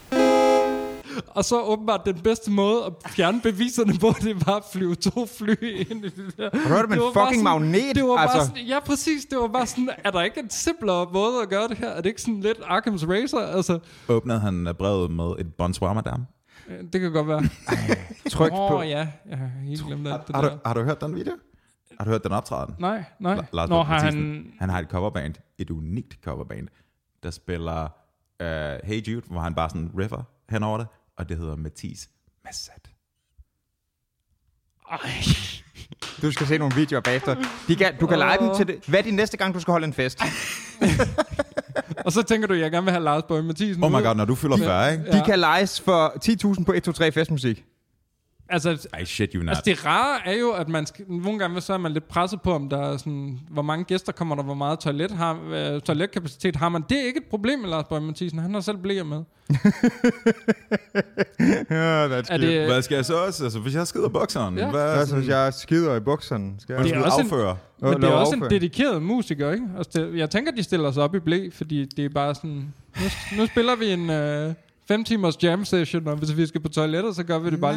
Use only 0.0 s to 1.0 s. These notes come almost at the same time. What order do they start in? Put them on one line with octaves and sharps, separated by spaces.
C4 E4 G#4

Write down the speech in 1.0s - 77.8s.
og så åbenbart den bedste måde at fjerne beviserne på, det var at flyve to fly ind i det der. Har du hørt om en Det var bare fucking sådan- magnet? Det var bare Altså- sådan, ja, præcis. Det var bare sådan, er der ikke en simplere måde at gøre det her? Er det ikke sådan lidt Arkham's Razor? Altså, Åbnede han øh, brevet med et bonsoir, madame? øh, det kan godt være. Tryk Åh, på. ja. Jeg har helt glemt det Har der. du, har du hørt den video? Har du hørt den optræden? Nej, nej. La- Lars Nå, har han... han har et coverband, et unikt coverband, der spiller uh, Hey Jude, hvor han bare sådan riffer henover det, og det hedder Mathis Massat. Ej. Du skal se nogle videoer bagefter. De kan, du kan lege dem til det. Hvad er din næste gang, du skal holde en fest? Og så tænker du, at jeg gerne vil have Lars Bøge Mathisen Oh my ud. god, når du fylder 40, ikke? De kan lejes for 10.000 på 123 festmusik. Altså, I shit you not. Altså det rare er jo, at man skal, nogle gange så er man lidt presset på, om der er sådan, hvor mange gæster kommer der, hvor meget toilet har, øh, toiletkapacitet har man. Det er ikke et problem med Lars Bøge Mathisen, han har selv blæer med. Ja, that's Er det, Hvad skal jeg så også? Altså, hvis jeg skider bukseren, Ja. hvad Hvad så, hvis jeg skider i bukserne? Skal jeg... Det er også en- affører? men det er også en dedikeret musiker, ikke? Altså det, jeg tænker, de stiller sig op i blæ, fordi det er bare sådan, nu, nu spiller vi en øh, fem timers jam session, og hvis vi skal på toilettet, så gør vi det bare